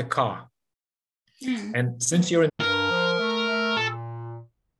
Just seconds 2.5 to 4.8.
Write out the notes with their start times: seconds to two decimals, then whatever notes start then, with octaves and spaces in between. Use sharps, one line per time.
2.60 G2 A#4
2.90 F3
3.19 A3
3.48 A3
3.77 A#2 A4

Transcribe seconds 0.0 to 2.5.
car Mm. And since you're in